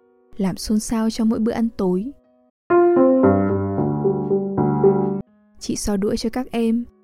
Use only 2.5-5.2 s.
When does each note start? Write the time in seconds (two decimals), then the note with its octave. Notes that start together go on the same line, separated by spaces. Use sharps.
2.70 F4
2.96 C4
3.23 G2
3.50 G2
3.78 D2
4.04 G3
4.30 G3
4.57 D2
4.83 G3